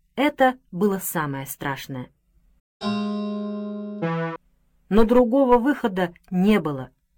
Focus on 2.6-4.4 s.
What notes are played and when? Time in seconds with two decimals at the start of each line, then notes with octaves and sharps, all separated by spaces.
2.81 G#3 F4 G4
4.02 E3